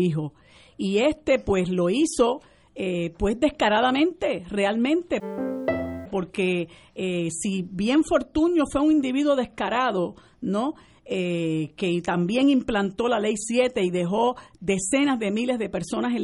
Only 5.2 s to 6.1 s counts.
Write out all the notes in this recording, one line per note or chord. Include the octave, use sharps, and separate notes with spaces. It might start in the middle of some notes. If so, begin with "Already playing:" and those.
Already playing: G3 A4
C4
F2 E5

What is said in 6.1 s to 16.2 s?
porque eh, si bien Fortuño fue un individuo descarado no eh, que también implantó la ley 7 y dejó decenas de miles de personas en